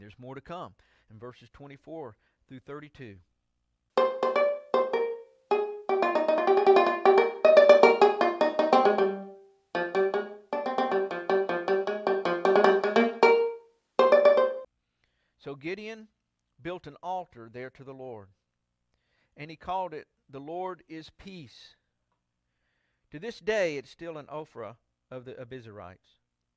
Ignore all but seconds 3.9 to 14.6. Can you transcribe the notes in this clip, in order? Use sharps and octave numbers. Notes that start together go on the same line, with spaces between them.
C5
C5
D5
C5
A#4
G#4
G4
F4
D#4
D#4
F4
G4
G#4
G4
F4
F4
G4
A#4
D#5
D5
D5
A#4
G#4
F4
D#4
D#4
C4
G#3
G3
F3
G3
G#3
D4
C4
C4
G3
F3
G3
F3
G3
G#3
G3
F3
G3
G#3
G3
G#3
A#3
A#4
C5
D5
D5
C5